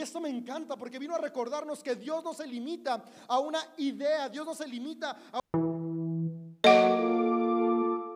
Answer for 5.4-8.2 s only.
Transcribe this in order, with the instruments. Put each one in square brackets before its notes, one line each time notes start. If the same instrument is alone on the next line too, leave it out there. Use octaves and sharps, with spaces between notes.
[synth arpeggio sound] E3
[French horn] F#3 [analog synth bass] A#3 [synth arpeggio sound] A4 D6 [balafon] D#5 F#5
[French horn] F4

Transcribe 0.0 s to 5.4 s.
esto me encanta porque vino a recordarnos que Dios no se limita a una idea, Dios no se limita a